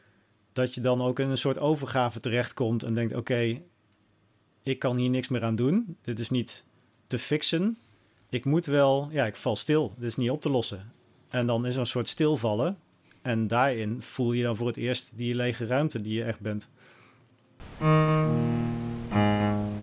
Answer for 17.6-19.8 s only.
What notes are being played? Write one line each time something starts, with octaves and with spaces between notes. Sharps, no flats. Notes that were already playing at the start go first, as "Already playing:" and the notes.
D#3
A#2
G#2